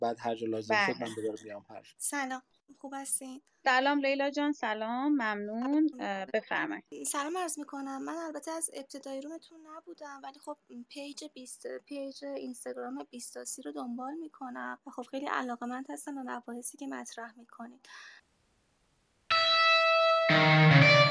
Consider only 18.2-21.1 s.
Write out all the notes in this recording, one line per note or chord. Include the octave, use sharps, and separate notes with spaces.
E5
D#3
C#3
D5